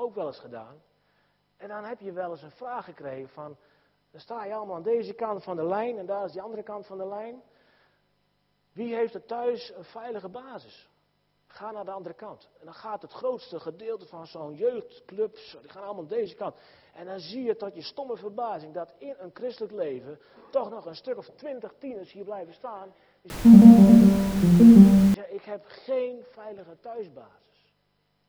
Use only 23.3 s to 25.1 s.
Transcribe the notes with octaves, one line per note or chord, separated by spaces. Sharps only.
A#3
G3
A#3
G3
A#3
G3
F3
A#3
G3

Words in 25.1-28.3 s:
zeggen, ik heb geen veilige thuisbasis.